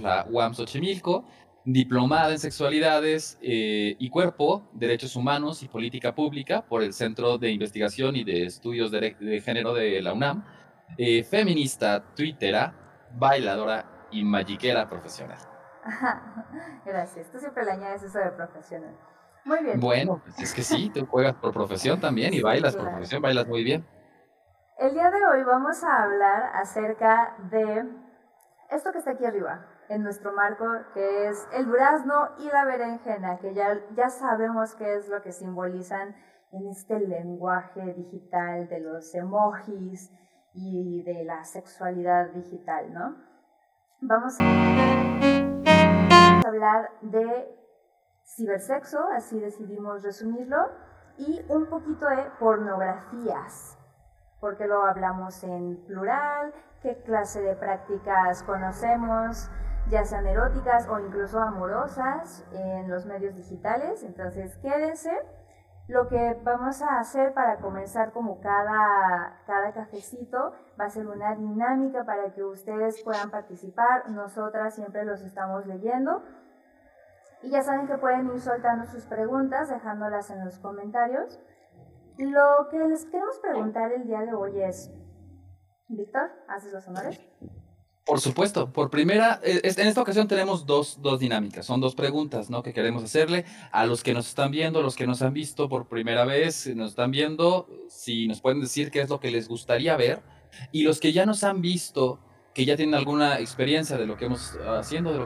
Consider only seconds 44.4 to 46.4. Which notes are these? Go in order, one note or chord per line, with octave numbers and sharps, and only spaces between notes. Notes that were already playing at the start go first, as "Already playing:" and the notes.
Already playing: F#2 D#3 F#3 A#3
C4
C#4
F#2 F3 G#3 D#4
F4